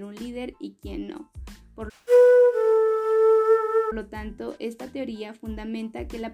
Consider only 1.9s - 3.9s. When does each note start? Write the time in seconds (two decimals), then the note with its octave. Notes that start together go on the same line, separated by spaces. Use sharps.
2.09 B4
2.53 A4